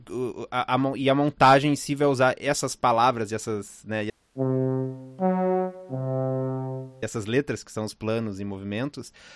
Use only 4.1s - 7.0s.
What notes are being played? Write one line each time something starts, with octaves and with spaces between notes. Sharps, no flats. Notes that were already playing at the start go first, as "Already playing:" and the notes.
C3
F#3
C3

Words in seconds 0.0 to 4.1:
a, a, e a montagem em si vai usar essas palavras e essas, né, e